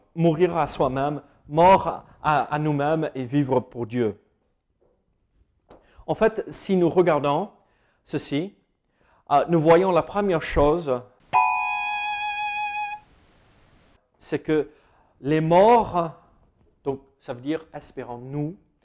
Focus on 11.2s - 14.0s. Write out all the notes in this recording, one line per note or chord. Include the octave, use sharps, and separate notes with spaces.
F#5 G#5 A5 B5